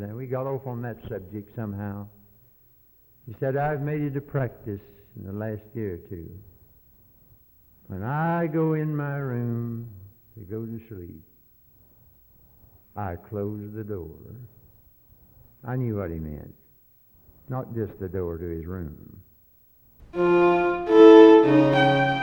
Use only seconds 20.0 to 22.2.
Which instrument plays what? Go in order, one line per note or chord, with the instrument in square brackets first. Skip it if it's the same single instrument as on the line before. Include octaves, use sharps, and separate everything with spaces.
[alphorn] F3 [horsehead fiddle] F4
[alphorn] E4 [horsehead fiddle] A4
[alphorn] C#3 [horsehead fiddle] D#4
[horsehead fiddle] G5